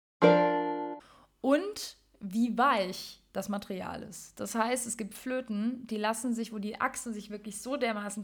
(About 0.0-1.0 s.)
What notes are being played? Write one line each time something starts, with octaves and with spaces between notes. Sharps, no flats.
F3 D4 A#4 D5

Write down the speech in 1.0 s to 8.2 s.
und wie weich das Material ist. Das heißt, es gibt Flöten, die lassen sich, wo die Achsen sich wirklich so dermaßen